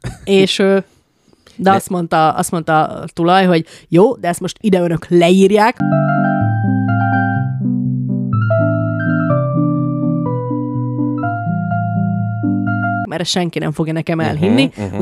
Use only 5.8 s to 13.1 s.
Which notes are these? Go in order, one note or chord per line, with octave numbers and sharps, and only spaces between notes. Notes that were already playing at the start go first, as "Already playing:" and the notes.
Already playing: D3 G3 B3 D4 F5 G5 F6 G6
D3 E5 E6
F5 F6
G3 B3 D4
G5 G6
A2
G3 C4
A2 F5 F6
G5 G6
G3 C4 G5 G6
C3
G3 B3
C3
G3 B3
A2 E6
F6
E5 E6
E3 B3 D4
A2
G6
E3 B3 D4 F6
E6
C3 D5 D6
E3 B3 D4
C3
E3 B3 D4
B2 B4 B5
B3 D4
B2
B3 D4
E6
A2 F5 F6
E3 G3
A2 F5 F6
E3 G3
A2
G3 B3 D4
A2 F5 F6
F5 F6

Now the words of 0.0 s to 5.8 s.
és de azt mondta, azt mondta a tulaj, hogy jó, de ezt most ide önök leírják,